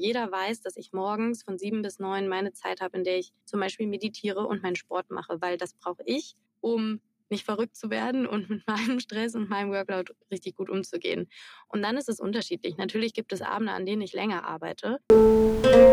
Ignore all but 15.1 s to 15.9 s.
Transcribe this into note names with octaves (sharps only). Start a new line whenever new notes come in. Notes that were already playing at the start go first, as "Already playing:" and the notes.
Already playing: A3
C4
A#3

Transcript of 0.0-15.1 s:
Jeder weiß, dass ich morgens von sieben bis neun meine Zeit habe, in der ich zum Beispiel meditiere und meinen Sport mache, weil das brauche ich, um nicht verrückt zu werden und mit meinem Stress und meinem Workload richtig gut umzugehen. Und dann ist es unterschiedlich. Natürlich gibt es Abende, an denen ich länger arbeite.